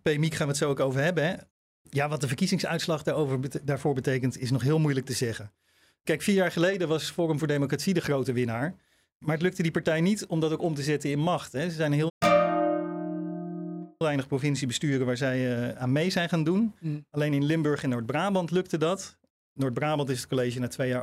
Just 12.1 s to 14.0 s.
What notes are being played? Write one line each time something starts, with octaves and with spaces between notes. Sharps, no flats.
F3 D#4 D5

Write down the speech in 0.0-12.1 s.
PMIC gaan we het zo ook over hebben. Hè? Ja, wat de verkiezingsuitslag daarover, daarvoor betekent, is nog heel moeilijk te zeggen. Kijk, vier jaar geleden was Forum voor Democratie de grote winnaar. Maar het lukte die partij niet om dat ook om te zetten in macht. Hè. Er zijn heel